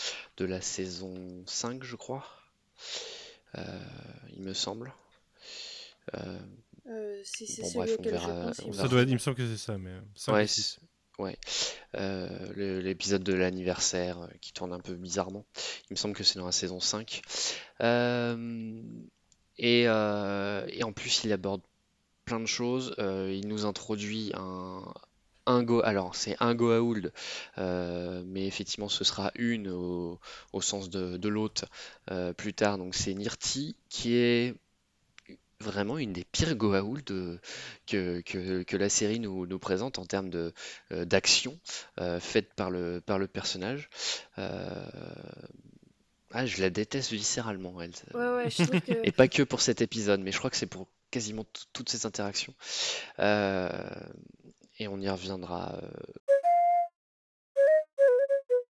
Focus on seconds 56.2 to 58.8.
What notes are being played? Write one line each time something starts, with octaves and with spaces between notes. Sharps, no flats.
C#5
F5
C#5
D#5
C#5
B4
C#5
C#5
B4